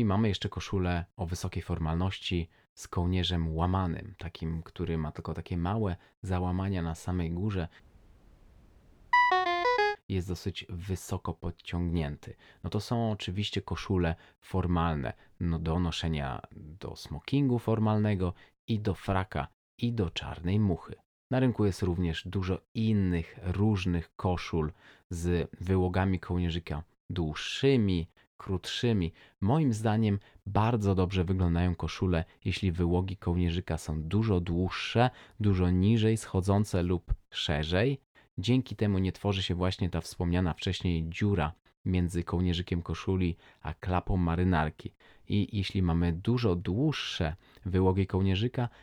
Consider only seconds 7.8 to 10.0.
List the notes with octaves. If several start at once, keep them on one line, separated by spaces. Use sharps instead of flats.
B5
F#4
F4
B4
G#4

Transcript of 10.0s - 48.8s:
i jest dosyć wysoko podciągnięty. No to są oczywiście koszule formalne, no do noszenia do smokingu formalnego i do fraka i do czarnej muchy. Na rynku jest również dużo innych różnych koszul z wyłogami kołnierzyka dłuższymi, krótszymi. Moim zdaniem bardzo dobrze wyglądają koszule, jeśli wyłogi kołnierzyka są dużo dłuższe, dużo niżej schodzące lub szerzej. Dzięki temu nie tworzy się właśnie ta wspomniana wcześniej dziura między kołnierzykiem koszuli a klapą marynarki. I jeśli mamy dużo dłuższe wyłogi kołnierzyka,